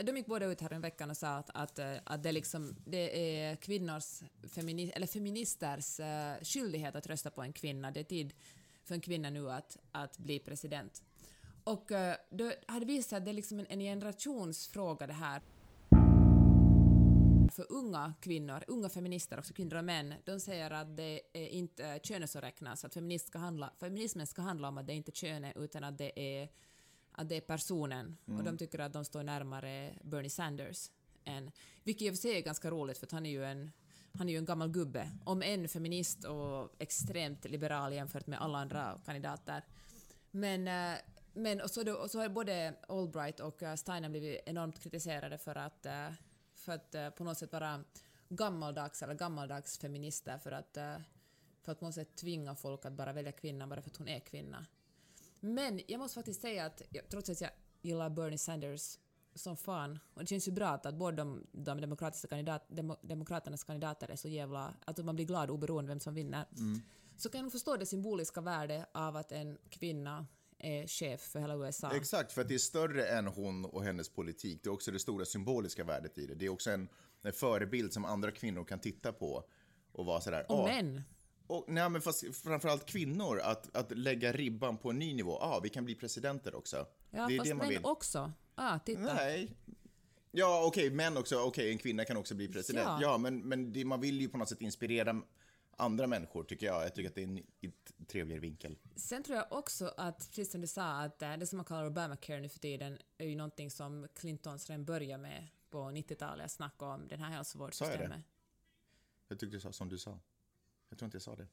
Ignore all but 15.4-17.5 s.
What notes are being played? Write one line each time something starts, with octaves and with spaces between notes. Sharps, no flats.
A#1 E2 G#2